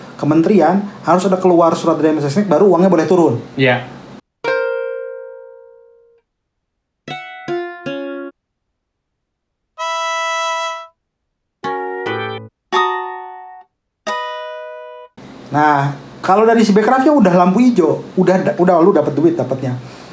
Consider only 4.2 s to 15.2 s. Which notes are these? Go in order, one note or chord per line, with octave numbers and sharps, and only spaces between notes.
A#4 C5
E5 F#5
F4
C#4
E5 B5
C#4 F#4 A#4
A2 G4 A4 B4 G5
F#4 A5 A#5 D#6
B4 D#5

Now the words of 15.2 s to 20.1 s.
Nah, kalau dari si Backcraftnya udah lampu hijau, udah udah lu dapat duit dapatnya.